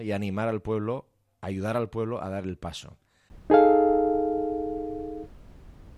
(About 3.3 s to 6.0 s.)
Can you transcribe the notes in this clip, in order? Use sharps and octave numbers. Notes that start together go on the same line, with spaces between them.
D#4 G#4 A4 F5